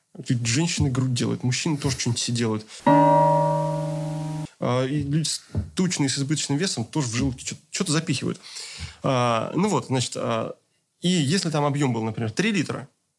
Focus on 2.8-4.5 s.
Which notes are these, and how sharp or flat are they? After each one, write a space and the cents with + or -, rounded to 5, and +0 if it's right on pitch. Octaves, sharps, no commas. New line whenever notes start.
D#3 -5 D4 -30 A#5 +35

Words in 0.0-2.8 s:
Женщины грудь делают, мужчины тоже что-нибудь себе делают.